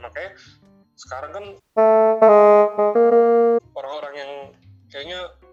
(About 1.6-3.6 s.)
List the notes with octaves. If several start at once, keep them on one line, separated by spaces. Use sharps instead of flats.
A3
A3
G#3
G#3
A#3
A#3